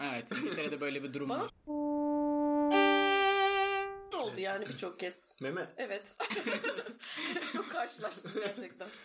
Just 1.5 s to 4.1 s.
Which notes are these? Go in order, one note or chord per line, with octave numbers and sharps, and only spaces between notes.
D4
G4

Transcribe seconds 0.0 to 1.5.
Evet İngiltere'de böyle bir durum Bana var.